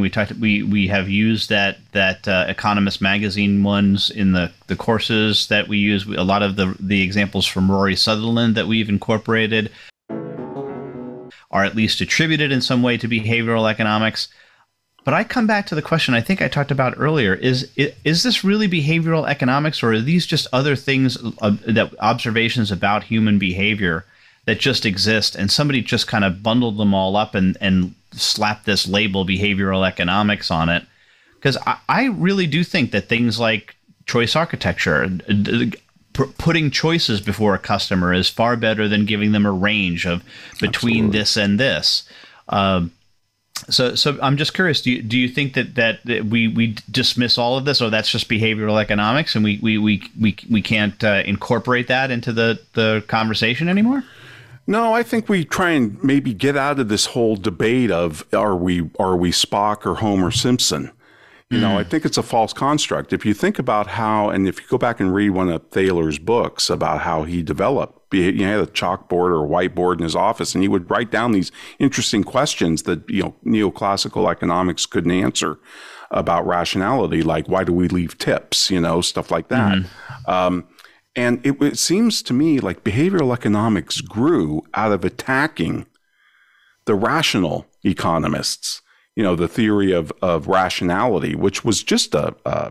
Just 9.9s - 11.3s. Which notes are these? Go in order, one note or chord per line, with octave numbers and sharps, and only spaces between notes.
A2 C#3 E3 A3
D2 B2
C#3
C#3 F#3
B2
D2 B2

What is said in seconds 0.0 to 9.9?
We talked we we have used that that uh, Economist magazine ones in the the courses that we use. A lot of the the examples from Rory Sutherland that we've incorporated